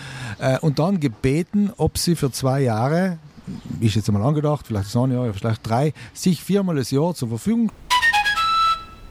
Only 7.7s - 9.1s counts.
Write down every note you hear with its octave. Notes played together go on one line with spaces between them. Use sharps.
B5
A#6
G#5
G#6
E6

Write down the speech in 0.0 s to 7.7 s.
Äh, und dann gebeten, ob sie für zwei Jahre ist jetzt einmal angedacht, vielleicht ein Jahr, vielleicht drei, sich viermal das Jahr zur Verfügung